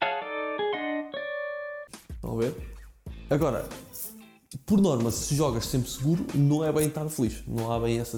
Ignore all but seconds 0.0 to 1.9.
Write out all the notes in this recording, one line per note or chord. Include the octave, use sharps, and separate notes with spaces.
G#4 C#5 F5 F#5 A5
D#4 A4 D5
G#4
D4 D#5 F#5 C6
C#5 D5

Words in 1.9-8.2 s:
estão a ver. Agora, por norma, se jogas sempre seguro, não é bem estar feliz. Não há bem essa